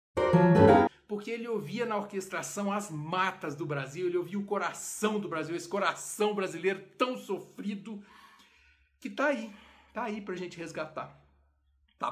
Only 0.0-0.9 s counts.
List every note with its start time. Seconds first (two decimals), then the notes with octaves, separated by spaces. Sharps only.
0.17 F#4 A#4 C5 D5
0.33 F3 F#3
0.55 G2 A3 C#4 G4 A4 B4
0.67 B3 E4 G#4 F5 G5 A#5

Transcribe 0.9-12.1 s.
porque ele ouvia na orquestração as matas do Brasil, ele ouvia o coração do Brasil, esse coração brasileiro tão sofrido, que tá aí, tá aí pra gente resgatar. Tá